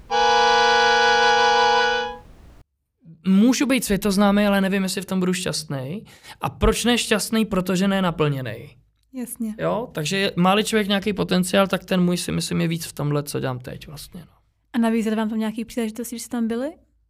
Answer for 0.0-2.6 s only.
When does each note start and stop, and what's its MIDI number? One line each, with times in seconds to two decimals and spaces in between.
0.12 2.17 58
0.12 2.17 71
0.12 2.17 80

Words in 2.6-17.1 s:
můžu být světoznámý, ale nevím, jestli v tom budu šťastný. A proč ne šťastný? Protože ne naplněný. Jasně. Jo, takže má člověk nějaký potenciál, tak ten můj si myslím je víc v tomhle, co dělám teď vlastně. No. A nabízeli vám tam nějaký příležitosti, že jste tam byli?